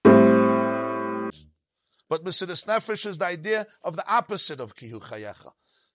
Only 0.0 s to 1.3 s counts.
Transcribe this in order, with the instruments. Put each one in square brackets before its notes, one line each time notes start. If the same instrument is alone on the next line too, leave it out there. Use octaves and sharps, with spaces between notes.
[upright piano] A2 G3 C4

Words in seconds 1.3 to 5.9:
Mm. But Mesidas Nefesh is the idea of the opposite of Kihu Chayecha.